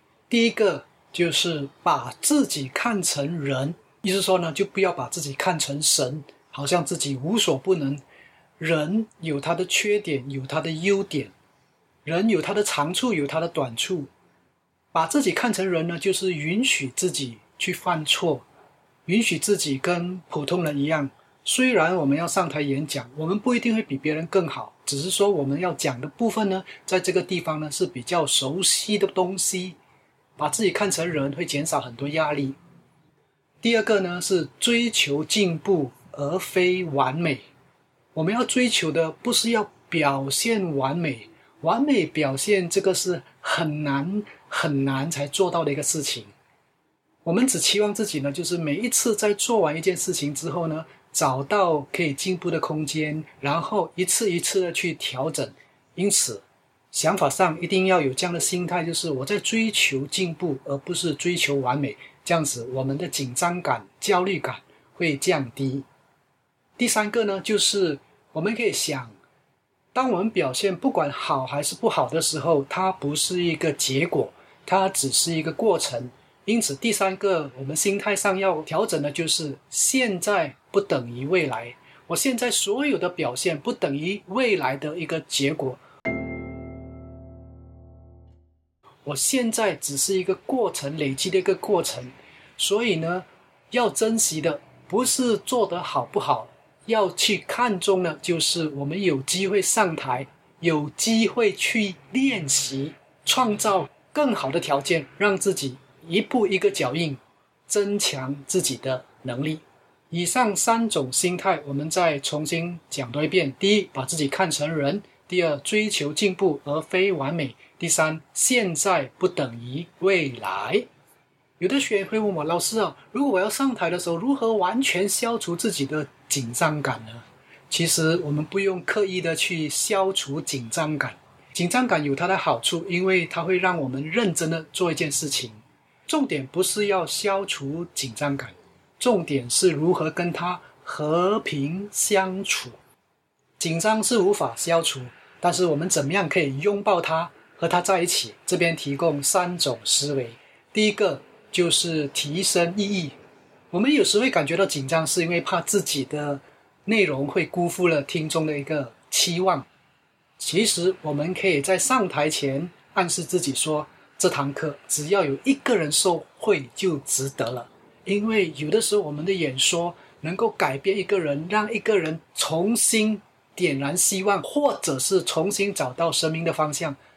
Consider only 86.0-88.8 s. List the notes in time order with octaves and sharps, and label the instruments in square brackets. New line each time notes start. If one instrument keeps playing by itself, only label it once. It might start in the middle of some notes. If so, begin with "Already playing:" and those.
[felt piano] D#1 A3 C4 F4 E5 C7